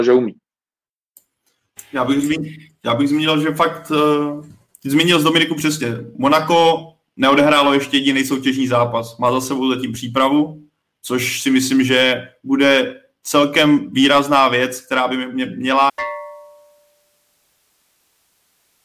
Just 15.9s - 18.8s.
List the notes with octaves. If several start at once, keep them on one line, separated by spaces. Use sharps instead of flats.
D5 A#5 C#6 A6 B6 C7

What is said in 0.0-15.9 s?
že umí. Já bych, zmínil, já bych zmínil, že fakt, uh, ty zmínil z Dominiku přesně, Monako neodehrálo ještě jediný soutěžní zápas. Má za sebou zatím přípravu, což si myslím, že bude celkem výrazná věc, která by mě měla